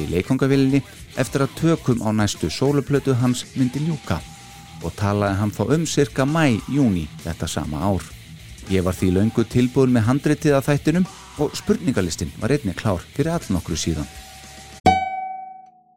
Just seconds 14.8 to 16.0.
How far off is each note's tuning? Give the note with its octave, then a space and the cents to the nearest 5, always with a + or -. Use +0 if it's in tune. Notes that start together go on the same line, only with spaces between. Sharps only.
F#5 +45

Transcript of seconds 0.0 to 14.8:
í leikongavillinni eftir að tökum á næstu sóluplötu hans myndi ljúka og talaði hann þá um cirka mæ-júni þetta sama ár. Ég var því löngu tilbúin með handritið af þættinum og spurningalistin var einnig klár fyrir all nokkru síðan.